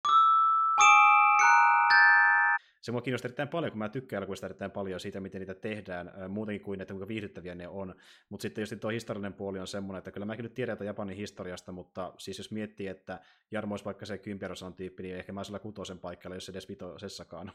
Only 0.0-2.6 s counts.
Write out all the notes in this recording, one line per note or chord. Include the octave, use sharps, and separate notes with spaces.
D6 E6
G#5 C#6 D#6 D7 E7
A#5 F#6 C#7
G6 A6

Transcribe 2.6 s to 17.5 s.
se mua kiinnosti erittäin paljon, kun mä tykkään elokuvista erittäin paljon siitä, miten niitä tehdään, muutenkin kuin että kuinka viihdyttäviä ne on. Mutta sitten just tuo historiallinen puoli on semmoinen, että kyllä mäkin nyt tiedän Japanin historiasta, mutta siis jos miettii, että Jarmo olisi vaikka se kympirosan tyyppi, niin ehkä mä olisin kutosen paikalla, jos edes vitosessakaan.